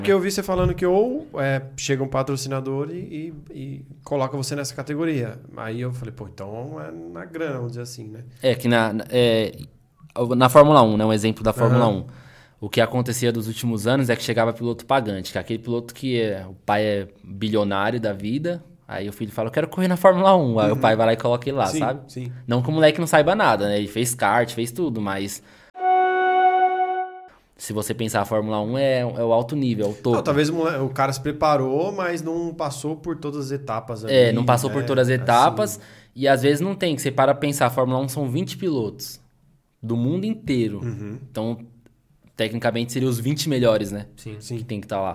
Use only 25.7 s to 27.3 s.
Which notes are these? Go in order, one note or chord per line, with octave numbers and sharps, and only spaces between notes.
F#4 F#5